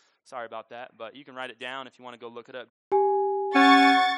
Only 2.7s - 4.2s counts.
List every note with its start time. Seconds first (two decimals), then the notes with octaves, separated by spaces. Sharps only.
2.92 G4 G#5
3.55 C#4 F#5 C#6 A6